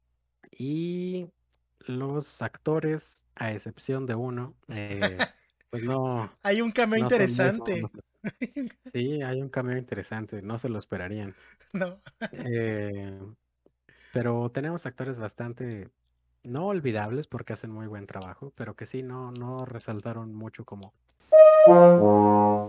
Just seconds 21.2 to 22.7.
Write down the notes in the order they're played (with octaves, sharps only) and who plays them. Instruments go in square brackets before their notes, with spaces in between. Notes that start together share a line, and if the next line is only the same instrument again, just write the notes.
[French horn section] D#5
F3
G#2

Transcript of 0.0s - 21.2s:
Y los actores, a excepción de uno, eh, pues no. Hay un cameo interesante. Sí, hay un cambio interesante, no se lo esperarían. No. Eh, pero tenemos actores bastante, no olvidables porque hacen muy buen trabajo, pero que sí no, no resaltaron mucho como